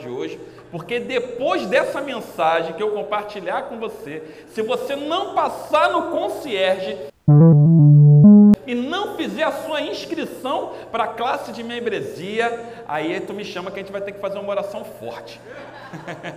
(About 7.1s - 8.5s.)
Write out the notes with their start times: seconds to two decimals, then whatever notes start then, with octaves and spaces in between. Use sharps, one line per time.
7.28 D3
7.40 E3
7.52 D3
7.66 E3
7.79 D3
8.24 G#3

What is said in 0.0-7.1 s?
de hoje, porque depois dessa mensagem que eu compartilhar com você, se você não passar no concierge